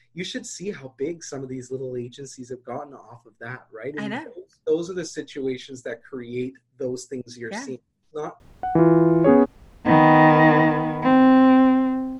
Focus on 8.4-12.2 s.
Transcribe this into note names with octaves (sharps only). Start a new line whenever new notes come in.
F#5
E3 F4
B3 C#4 G#4 C#5
D#3 B3
C4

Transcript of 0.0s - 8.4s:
you should see how big some of these little agencies have gotten off of that, right? And I know. Those, those, are the situations that create those things you're yeah. seeing, not